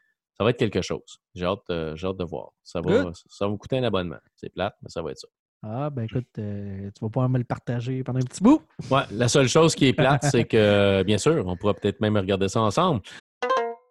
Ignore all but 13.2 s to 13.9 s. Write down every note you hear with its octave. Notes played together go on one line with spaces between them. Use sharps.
B3
C5
A#3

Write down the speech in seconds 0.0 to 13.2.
ça va être quelque chose. J'ai hâte, euh, hâte de voir. Ça va, Good. ça va me coûter un abonnement. C'est plate, mais ça va être ça. Ah, ben écoute, euh, tu vas pouvoir me le partager pendant un petit bout. Ouais, la seule chose qui est plate, c'est que, bien sûr, on pourra peut-être même regarder ça ensemble,